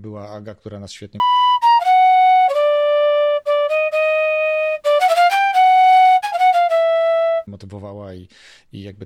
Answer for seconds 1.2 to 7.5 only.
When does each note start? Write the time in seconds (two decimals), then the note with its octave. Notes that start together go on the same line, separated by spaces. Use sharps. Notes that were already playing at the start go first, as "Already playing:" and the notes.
Already playing: B5
1.62 A#5
1.80 F5
1.85 F#5
2.49 C#5
2.54 D5
3.46 D5
3.69 D#5
3.92 D#5
4.84 D5
5.00 F#5
5.09 E5
5.16 F5
5.31 G5
5.54 F#5
6.23 G#5
6.33 F5
6.39 F#5
6.54 F5
6.70 E5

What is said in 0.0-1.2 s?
była Aga, która nas świetnie